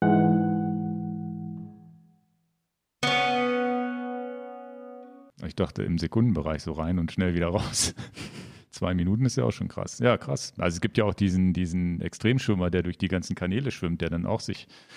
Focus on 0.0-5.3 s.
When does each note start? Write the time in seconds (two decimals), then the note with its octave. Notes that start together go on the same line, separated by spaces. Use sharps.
0.02 G#2 E3 G#3 F#5
3.03 B3 C#4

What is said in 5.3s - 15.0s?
Ich dachte im Sekundenbereich so rein und schnell wieder raus. Zwei Minuten ist ja auch schon krass. Ja, krass. Also es gibt ja auch diesen, diesen Extremschwimmer, der durch die ganzen Kanäle schwimmt, der dann auch sich